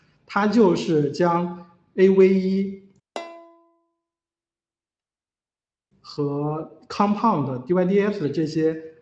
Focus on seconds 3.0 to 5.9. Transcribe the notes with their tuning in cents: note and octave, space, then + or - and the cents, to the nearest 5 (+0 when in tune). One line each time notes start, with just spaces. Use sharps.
E4 +35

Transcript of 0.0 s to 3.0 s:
它就是将 AVE